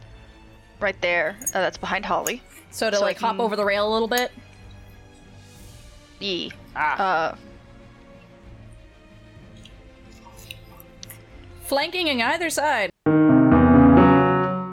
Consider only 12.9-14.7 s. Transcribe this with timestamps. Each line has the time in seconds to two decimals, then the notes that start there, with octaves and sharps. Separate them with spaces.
13.06 D#3
13.29 C3
13.52 E2
13.74 C#3
13.97 F#3